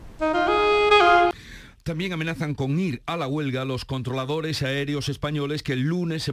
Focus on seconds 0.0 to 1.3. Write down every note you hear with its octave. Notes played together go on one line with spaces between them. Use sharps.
D#4
F4
G#4
G#4
F4